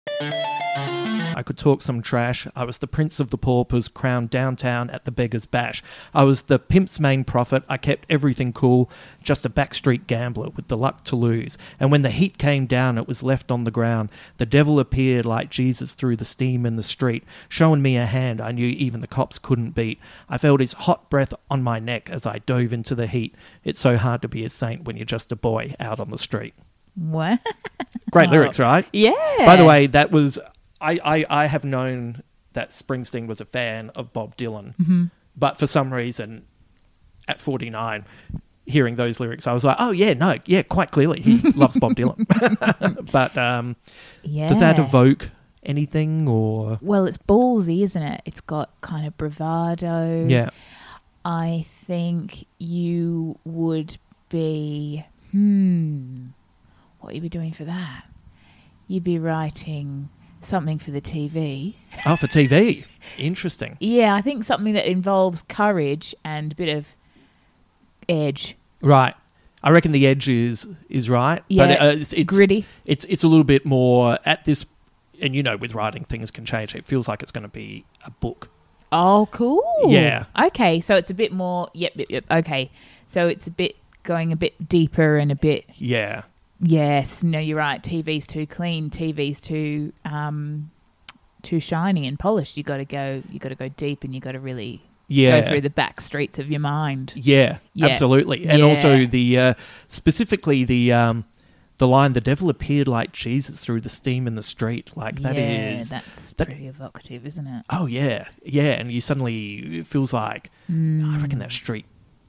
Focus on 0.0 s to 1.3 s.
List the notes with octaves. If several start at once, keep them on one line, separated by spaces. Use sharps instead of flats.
D5
D3
E5
A5
F5
C#3
F4
A3
E3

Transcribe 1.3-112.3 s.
I could talk some trash. I was the prince of the paupers, crowned downtown at the beggar's bash. I was the pimp's main prophet. I kept everything cool, just a backstreet gambler with the luck to lose. And when the heat came down, it was left on the ground. The devil appeared like Jesus through the steam in the street, showing me a hand I knew even the cops couldn't beat. I felt his hot breath on my neck as I dove into the heat. It's so hard to be a saint when you're just a boy out on the street. What? Great lyrics, right? Yeah. By the way, that was I, I, I have known that Springsteen was a fan of Bob Dylan, Mm-hmm. but for some reason, at forty nine, hearing those lyrics, I was like, oh yeah, no, yeah, quite clearly he loves Bob Dylan. but um, yeah. does that evoke anything or Well, it's ballsy, isn't it? It's got kind of bravado. yeah? I think you would be, hmm, what you'd be doing for that? You'd be writing something for the TV. Oh, for TV, interesting. Yeah, I think something that involves courage and a bit of edge. Right. I reckon the edge is is right, Yeah, but uh, it's, it's gritty. It's it's a little bit more at this, and you know, with writing things can change. It feels like it's going to be a book. Oh, cool. Yeah. Okay, so it's a bit more. Yep, yep, yep. Okay, so it's a bit going a bit deeper and a bit. Yeah, Yes, no, you're right. TV's too clean. TV's too um, too shiny and polished. You got to go. You got to go deep, and you got to really yeah, go through the back streets of your mind. yeah, Yeah. absolutely. And Yeah. also the uh, specifically the um, the line, "The devil appeared like Jesus through the steam in the street." Like that yeah, is. that's that- pretty evocative, isn't it? Oh yeah, yeah, and you suddenly it feels like Mm. I reckon that street